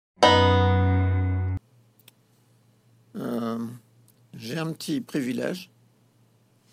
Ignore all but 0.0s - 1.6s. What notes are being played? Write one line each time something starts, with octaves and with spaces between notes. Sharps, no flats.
F#2 B3 D#4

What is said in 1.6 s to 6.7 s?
Euh, j'ai un petit privilège.